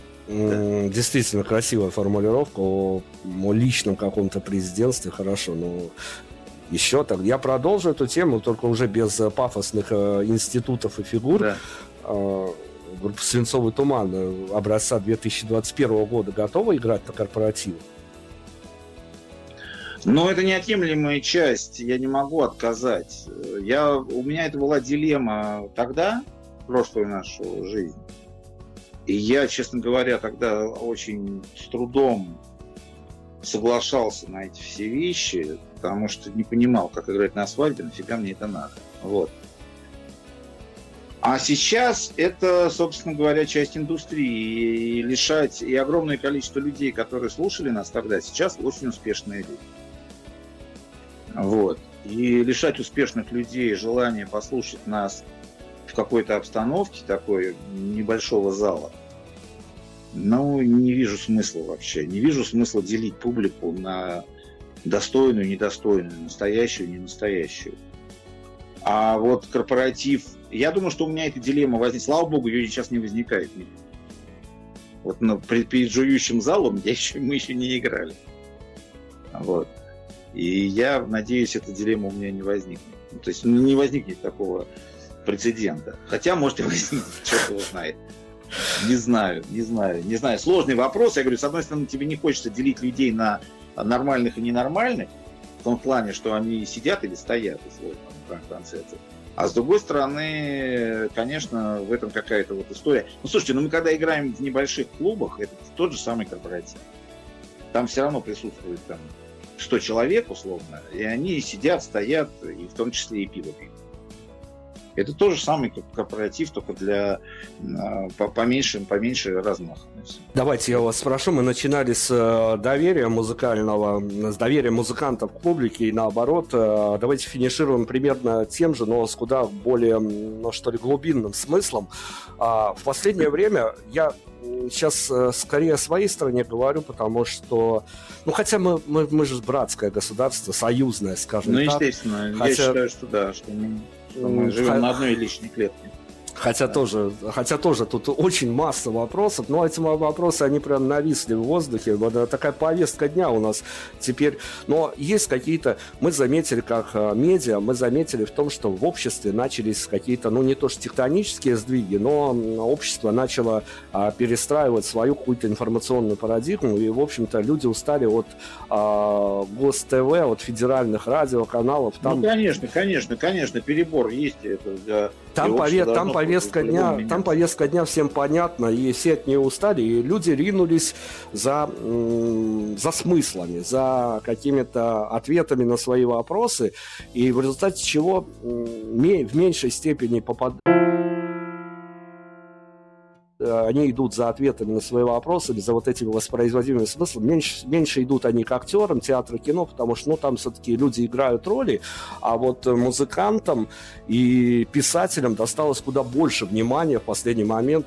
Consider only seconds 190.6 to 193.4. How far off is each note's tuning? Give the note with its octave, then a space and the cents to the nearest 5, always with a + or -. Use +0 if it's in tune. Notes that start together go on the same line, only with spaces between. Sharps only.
F3 +0 E4 +15